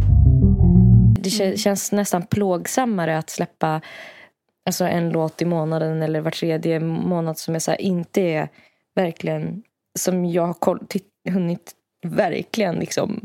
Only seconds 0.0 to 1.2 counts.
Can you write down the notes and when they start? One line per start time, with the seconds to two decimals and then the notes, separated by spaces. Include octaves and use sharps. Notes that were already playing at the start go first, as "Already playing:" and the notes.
Already playing: G1
0.09 C#2
0.26 C3
0.41 E1 G3
0.58 E1 F3
0.75 A#1 F#3
0.92 A2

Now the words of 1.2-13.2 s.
det Mm. känns nästan plågsammare att släppa alltså, en låt i månaden eller var tredje månad som är så här, inte är verkligen som jag har koll, hunnit verkligen liksom